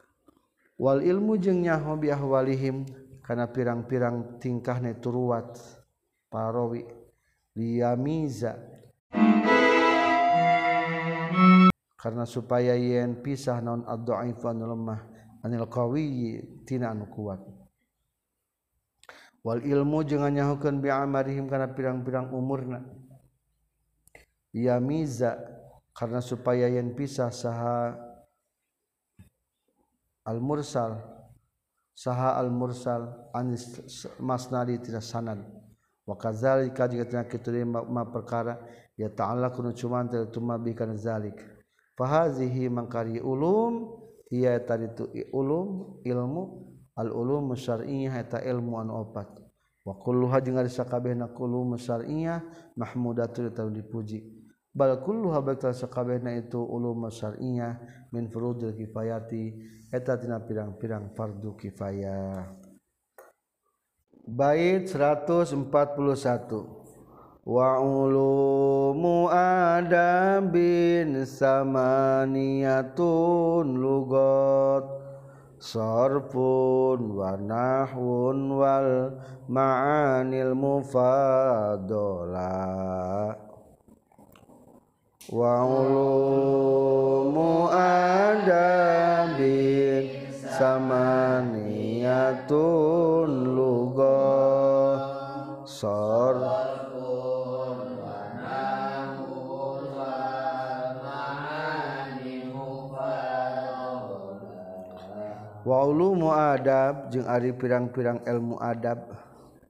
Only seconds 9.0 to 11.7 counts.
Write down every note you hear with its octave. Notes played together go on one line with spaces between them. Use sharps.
G#3 A3 B3 D#4 F4
C4 E4 G#4 A4 B4
F5
E3
F#3 C#6 E6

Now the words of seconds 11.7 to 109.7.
Karena supaya yen pisah non addoifan lemah anil qwiyitina kuat. Wal ilmu jenganyahukan biamarihim karena pirang-pirang umurna. Yamiza karena supaya yen pisah saha almursal, saha al mursal anis masnadi tidak sanad. Wa kadzalika jika kitu ma perkara ya ta'ala kunu cuman tu bi kana zalik fahazihi mangkari ulum ia tadi tu ulum ilmu al ulum syar'iyyah eta ilmu anu opat. Wa kulluha jeung ari sakabehna ulum syar'iyyah mahmudatun dipuji. Bal kulluha bakal sakabehna itu ulum syar'iyyah min furudil kifayati eta tina pirang-pirang fardu kifayah. Bait 141 wa ulumu adabin samaniyatun lugot sorfun wa nahwun wal ma'anil mufadola. Wa ulumu adabin samaniyatun lugah sor waulu muadab jeung ari pirang-pirang ilmu adab